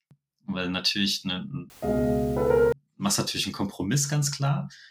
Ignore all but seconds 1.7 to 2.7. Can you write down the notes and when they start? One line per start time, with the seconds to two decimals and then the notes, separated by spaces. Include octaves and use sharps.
1.82 C#2 B2 G#3 D#5 F5
2.37 A4 B4
2.50 A#4 C5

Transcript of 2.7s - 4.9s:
machst natürlich einen Kompromiss ganz klar,